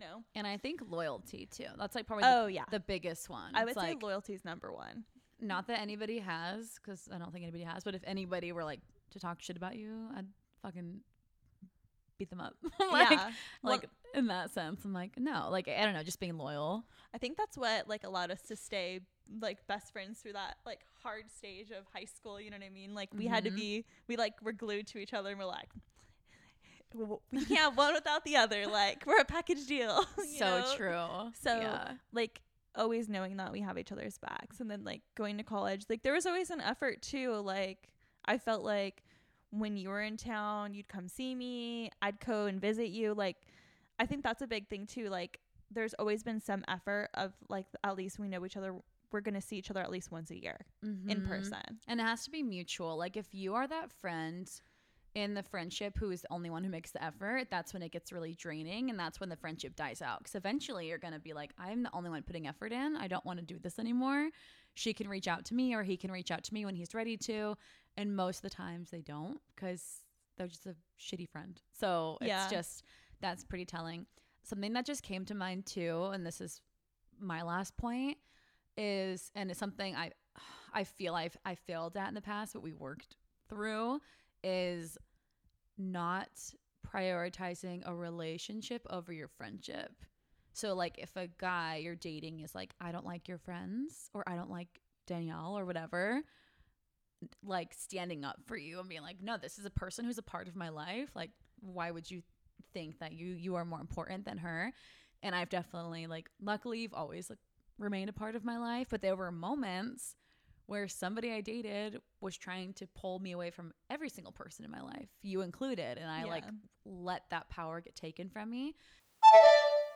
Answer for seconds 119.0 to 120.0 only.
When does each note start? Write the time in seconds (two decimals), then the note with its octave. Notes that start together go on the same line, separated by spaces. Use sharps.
119.23 A5
119.32 E5
119.42 D5